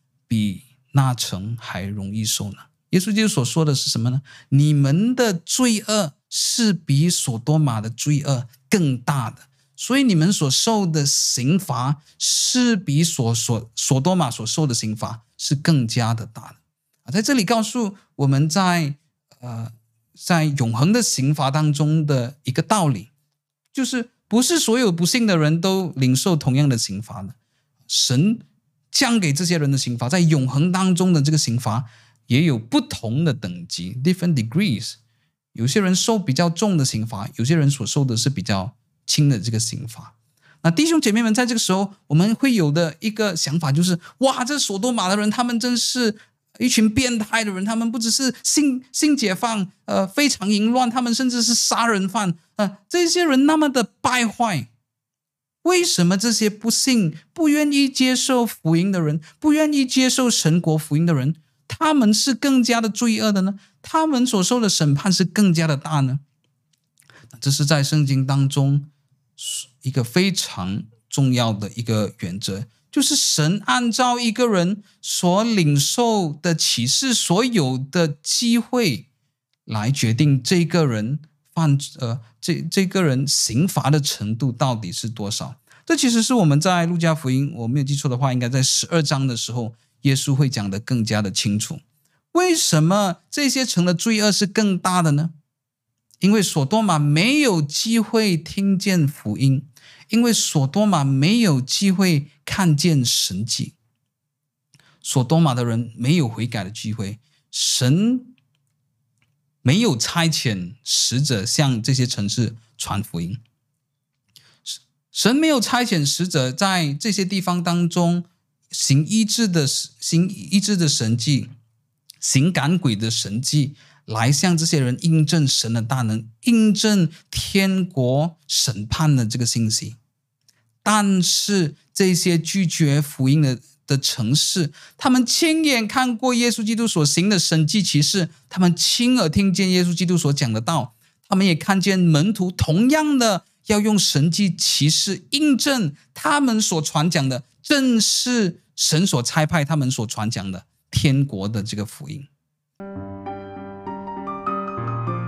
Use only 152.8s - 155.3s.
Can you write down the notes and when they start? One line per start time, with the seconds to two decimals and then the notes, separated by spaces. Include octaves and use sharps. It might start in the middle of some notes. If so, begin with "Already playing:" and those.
Already playing: G3
152.95 G2
153.26 G3 G5
153.56 G3
153.86 G3 A#5
154.07 A#5
154.17 G3
154.27 D6
154.46 G3 D#6
154.67 D#6
154.77 A#2
154.87 D#6
155.07 F3 D6